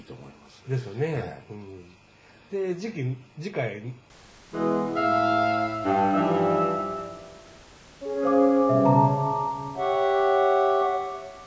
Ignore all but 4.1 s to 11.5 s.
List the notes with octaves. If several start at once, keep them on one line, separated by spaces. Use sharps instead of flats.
B2 E3 G#3
A2 E5 F5
G2
G2 E3 F3 G3 D#4 E5
C#4 G#4
C5 F5 D6
B2 G3 E5
C#3 A5 A#5 D6
G4 C#5 E5 F#5